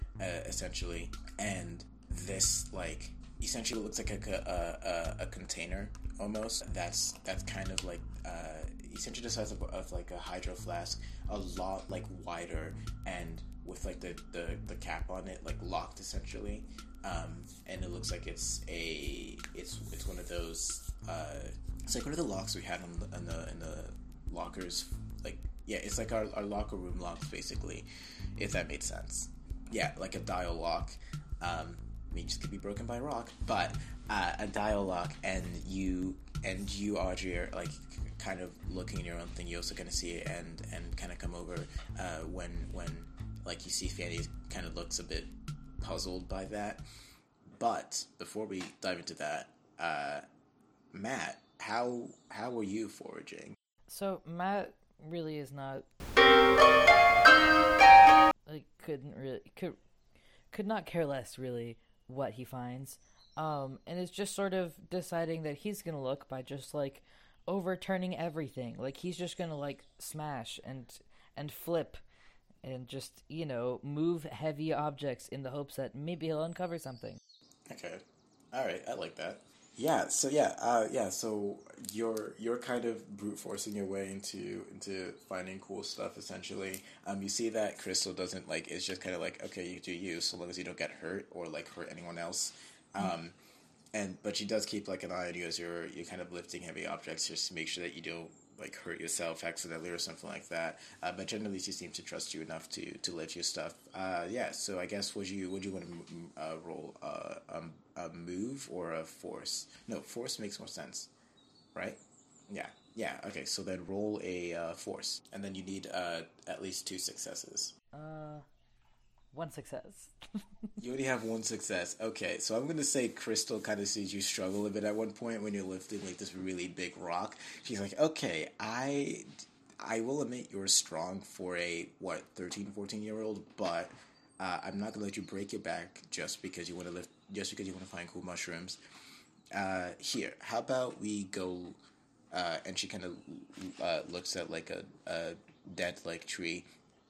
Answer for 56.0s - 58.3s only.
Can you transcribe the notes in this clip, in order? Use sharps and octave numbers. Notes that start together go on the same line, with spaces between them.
C4 C#4 G4 A#4
D5 D#5 C#6
F5 G#5
D#4 C5 E6 G6
C#5 G5 G#5 A#5
D#4 C#5